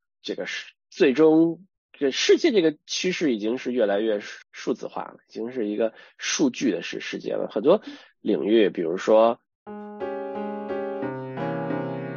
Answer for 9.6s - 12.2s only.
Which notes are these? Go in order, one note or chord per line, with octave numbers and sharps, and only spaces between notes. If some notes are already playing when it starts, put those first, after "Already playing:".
G#3
C#4 G4
G#3
C#4 G4
C3
E3 A#3 C#4
C3